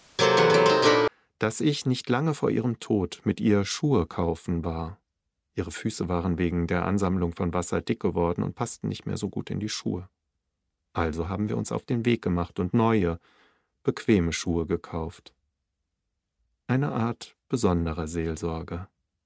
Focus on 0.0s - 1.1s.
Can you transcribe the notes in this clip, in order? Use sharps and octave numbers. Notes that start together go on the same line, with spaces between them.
C3 F#3 A#3 C4 A4
E2 E3 F#5
C3 F#3
C4 D#4
A#2 D4 D#4 A4 A#4 B5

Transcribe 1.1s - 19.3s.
dass ich nicht lange vor ihrem Tod mit ihr Schuhe kaufen war. Ihre Füße waren wegen der Ansammlung von Wasser dick geworden und passten nicht mehr so gut in die Schuhe. Also haben wir uns auf den Weg gemacht und neue, bequeme Schuhe gekauft. Eine Art besonderer Seelsorge,